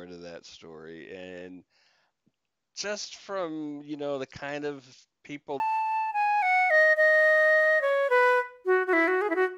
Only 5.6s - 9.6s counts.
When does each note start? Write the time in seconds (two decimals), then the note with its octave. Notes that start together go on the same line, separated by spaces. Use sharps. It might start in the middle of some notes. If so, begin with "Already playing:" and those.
Already playing: A5
6.13 G#5
6.42 F#5
6.70 D#5
6.97 D#5
7.81 C#5
8.10 B4
8.66 F#4
8.87 F#4
8.93 E4
9.08 F#4
9.21 G#4
9.30 E4
9.36 F#4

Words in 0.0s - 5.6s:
to that story. And just from, you know, the kind of people